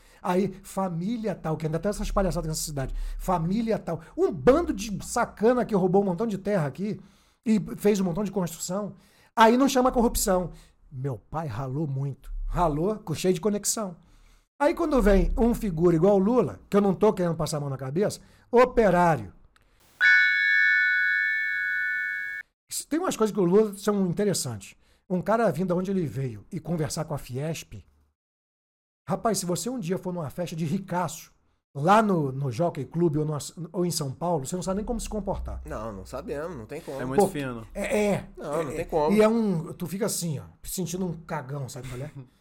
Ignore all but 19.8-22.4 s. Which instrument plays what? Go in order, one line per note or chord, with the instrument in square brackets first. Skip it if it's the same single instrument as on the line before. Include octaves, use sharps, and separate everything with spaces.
[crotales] F#6 G#6 A6 C#7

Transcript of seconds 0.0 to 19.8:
Aí, família tal, que ainda tem essas palhaçadas nessa cidade. Família tal. Um bando de sacana que roubou um montão de terra aqui e fez um montão de construção. Aí não chama corrupção. Meu pai ralou muito. Ralou, cheio de conexão. Aí quando vem um figura igual o Lula, que eu não tô querendo passar a mão na cabeça, operário.